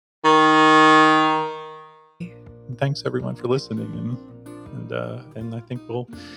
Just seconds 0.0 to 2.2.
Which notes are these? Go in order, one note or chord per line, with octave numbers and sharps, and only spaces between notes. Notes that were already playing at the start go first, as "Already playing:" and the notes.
D#3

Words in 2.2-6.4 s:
You know, thanks everyone for listening and and uh, and I think we'll